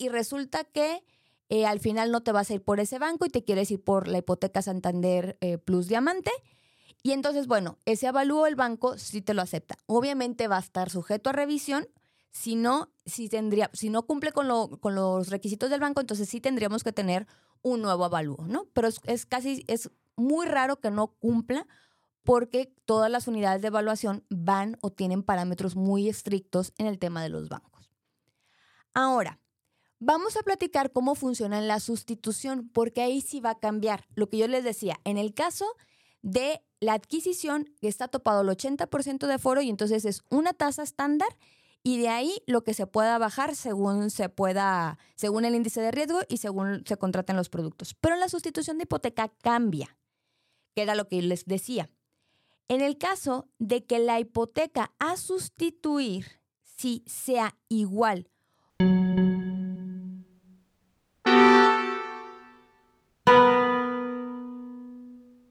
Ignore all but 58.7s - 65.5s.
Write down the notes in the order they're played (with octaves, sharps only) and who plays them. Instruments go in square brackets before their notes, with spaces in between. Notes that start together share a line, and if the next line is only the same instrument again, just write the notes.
[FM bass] F#3
F#3
[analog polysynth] B3 F#4 G4 [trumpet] A4
[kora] B3 A#4 B4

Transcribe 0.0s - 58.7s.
Y resulta que eh, al final no te vas a ir por ese banco y te quieres ir por la hipoteca Santander eh, Plus Diamante. Y entonces, bueno, ese avalúo el banco sí te lo acepta. Obviamente va a estar sujeto a revisión, si no, si tendría, si no cumple con, con los requisitos del banco, entonces sí tendríamos que tener un nuevo avalúo, ¿no? Pero es, casi, es muy raro que no cumpla porque todas las unidades de evaluación van o tienen parámetros muy estrictos en el tema de los bancos. Ahora, vamos a platicar cómo funciona la sustitución, porque ahí sí va a cambiar. Lo que yo les decía, en el caso de la adquisición, está topado el 80% de foro y entonces es una tasa estándar y de ahí lo que se pueda bajar según se pueda, según el índice de riesgo y según se contraten los productos. Pero la sustitución de hipoteca cambia, que era lo que les decía. En el caso de que la hipoteca a sustituir si sea igual